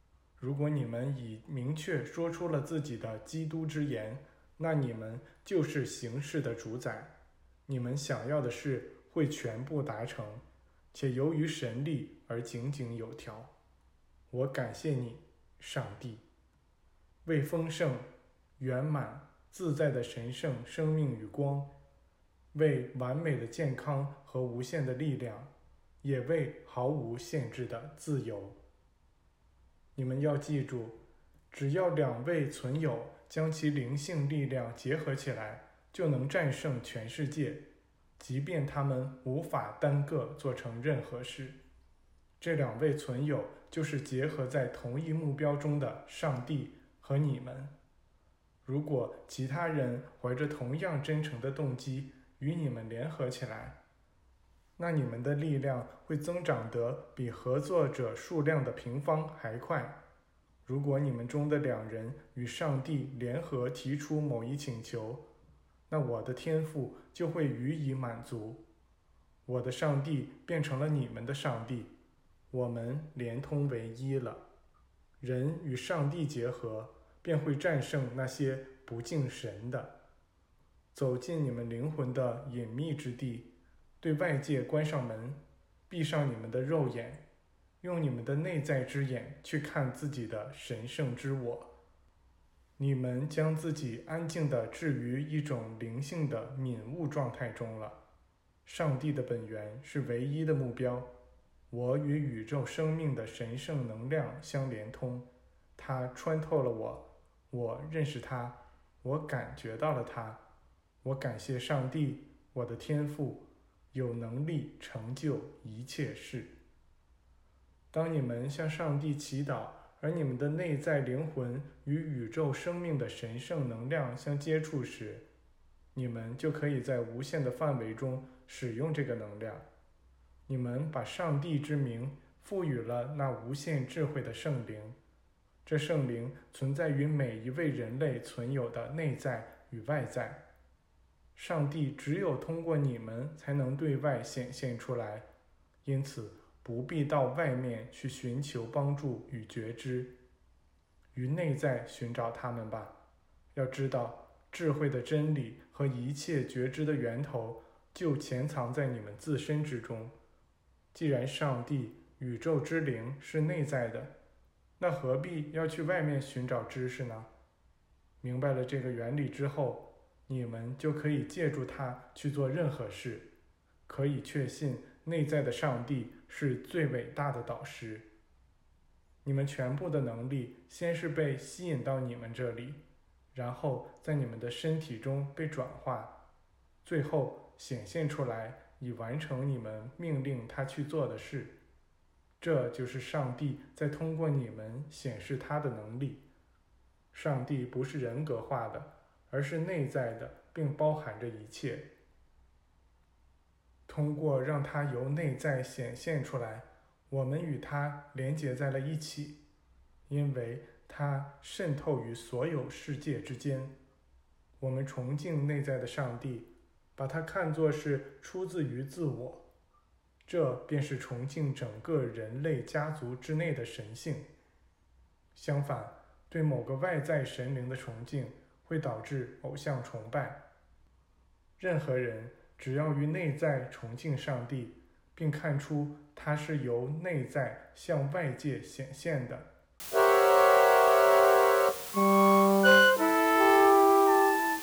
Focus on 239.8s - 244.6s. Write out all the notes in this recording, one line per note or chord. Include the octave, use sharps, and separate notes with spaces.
G4 A#4 C5 C#5 E5 F#5
G3 C#6
C5 F#6
E4 A4
G4
A5